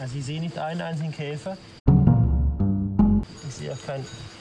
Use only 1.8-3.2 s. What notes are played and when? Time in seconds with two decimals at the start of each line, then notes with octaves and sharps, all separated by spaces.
1.87 D2 C#3 F3 F#3
2.07 A#2 E3 A#3
2.23 C#2
2.60 G2
2.99 F#1 G#3